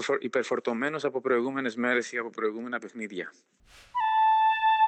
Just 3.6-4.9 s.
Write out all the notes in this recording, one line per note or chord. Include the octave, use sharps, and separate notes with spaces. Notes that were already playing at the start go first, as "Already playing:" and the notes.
B5
A5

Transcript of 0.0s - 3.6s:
υπερφορτωμένος από προηγούμενες μέρες ή από προηγούμενα παιχνίδια.